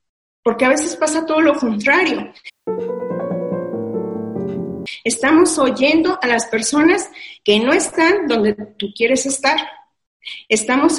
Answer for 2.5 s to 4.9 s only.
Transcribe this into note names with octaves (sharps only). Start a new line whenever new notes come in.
F#3 A4
A#4
A#3 B4
B4
A#1 C5
C#5
A#1 C#5
B4
A#1 C5
A2 A#4
F#3 A4
A2
F#1 G4
F2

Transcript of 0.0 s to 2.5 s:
Porque a veces pasa todo lo contrario.